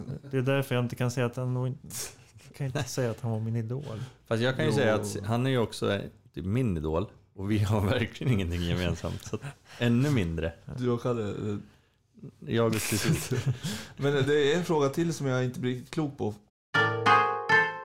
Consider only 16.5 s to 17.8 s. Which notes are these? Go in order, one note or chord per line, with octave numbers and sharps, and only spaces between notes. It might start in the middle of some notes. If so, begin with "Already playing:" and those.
A2 A#4 D5
F#4 G#4 C5
A4 C5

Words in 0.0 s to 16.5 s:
Det, är därför jag inte kan säga att han inte... Jag kan inte säga att han var min idol. fast jag kan ju Jo. säga att han är ju också eh, typ min idol. Och vi har verkligen ingenting gemensamt. Så att, ännu mindre. du och Kalle. Jag och. Men det är en fråga till som jag inte blir klok på.